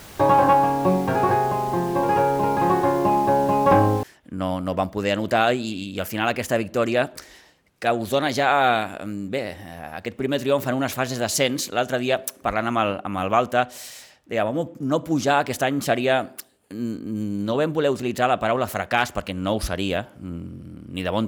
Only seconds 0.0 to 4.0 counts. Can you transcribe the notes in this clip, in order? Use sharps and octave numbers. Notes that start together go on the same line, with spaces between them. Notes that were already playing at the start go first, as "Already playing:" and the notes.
C#3 D#4
C#4
C#3 C4
C#4
A#3
F#3
C3 A#4
G#4
F#4
C3 G#4
G#3
F3
C#3 C5
A#4
G#4
C#3 A#4
G#3 A#4
F3 G#4
F#4
C#3 F4
G#3
C#3
G#3
C#4
G#2 C4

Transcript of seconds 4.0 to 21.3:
no, no van poder anotar i, i al final aquesta victòria que us dona ja, bé, aquest primer triomf en unes fases d'ascens. L'altre dia, parlant amb el, amb el Balta, diguem, no pujar aquest any seria no vam voler utilitzar la paraula fracàs perquè no ho seria, mm, ni de bon